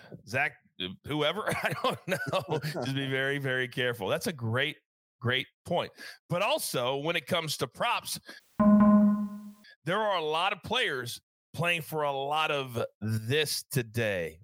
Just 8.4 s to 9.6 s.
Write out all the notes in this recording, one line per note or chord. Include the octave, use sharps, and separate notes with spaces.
G#3
G#3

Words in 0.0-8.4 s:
Zach whoever. I don't know. Just be very, very careful. That's a great, great point. But also, when it comes to props,